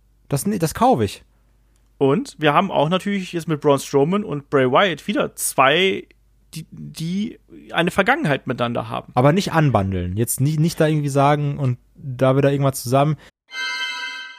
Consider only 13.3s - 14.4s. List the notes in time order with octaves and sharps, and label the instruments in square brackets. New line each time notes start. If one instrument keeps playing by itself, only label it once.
[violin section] B5 E6 F#6 G6 C7